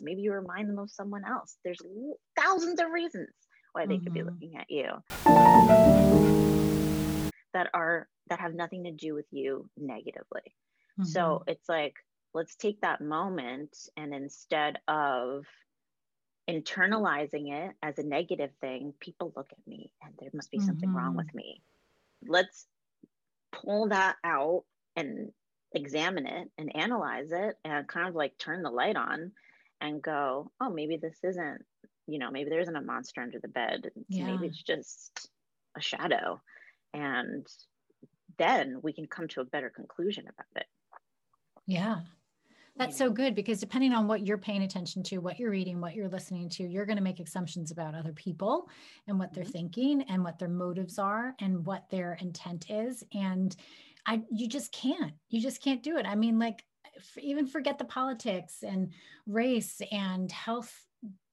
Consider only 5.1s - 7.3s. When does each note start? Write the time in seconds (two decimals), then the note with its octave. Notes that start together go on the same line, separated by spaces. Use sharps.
5.26 D3 F3 A#3 D4 F4 A5
5.36 A5
5.45 A#5
5.54 A#2 F#3 A3 A5
5.69 E5
5.83 D#2 D3 G3
6.11 D#3 G#3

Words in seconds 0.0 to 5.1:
Maybe you remind them of someone else. There's thousands of reasons why they mm-hmm. could be mm-hmm. looking at you